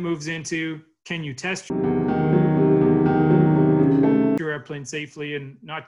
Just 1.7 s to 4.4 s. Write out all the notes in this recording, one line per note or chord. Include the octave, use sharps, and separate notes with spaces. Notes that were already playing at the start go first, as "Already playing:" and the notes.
Already playing: E2 C3 D#3 F#3
E2
D#3
F#3
C3
E2
D#3
F#3
C3
C#3
A3